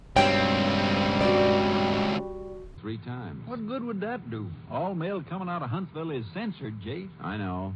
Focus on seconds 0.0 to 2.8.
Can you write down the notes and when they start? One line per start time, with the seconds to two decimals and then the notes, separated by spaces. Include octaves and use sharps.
0.17 C#2 G2 B2 G3 C4 C#5 G5
1.21 F#4 D5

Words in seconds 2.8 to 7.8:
three times. What good would that do? All mail coming out of Huntsville is censored, Jace. I know,